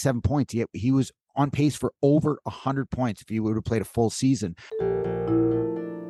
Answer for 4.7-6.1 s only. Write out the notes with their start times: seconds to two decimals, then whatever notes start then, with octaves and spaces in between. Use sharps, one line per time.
4.72 A4
4.79 A#1 G4
5.04 A#1
5.28 A#2 E4
5.51 A3
5.76 D4